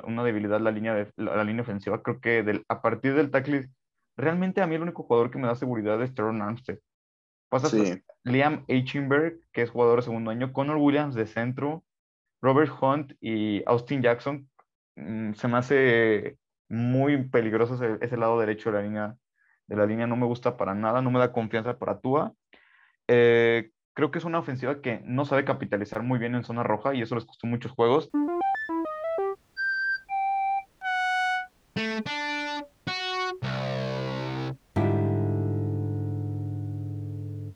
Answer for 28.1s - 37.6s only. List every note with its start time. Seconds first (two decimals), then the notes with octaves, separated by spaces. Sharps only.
28.14 D4
28.28 F4
28.41 G5
28.55 A6
28.69 E4
28.85 D#5
29.04 E5
29.18 G4
29.56 G6
30.10 G5
30.84 F#5
31.77 A3
32.06 D4
32.88 F#4
33.43 C2
34.76 G#2 D3 G3 E4 F4 G4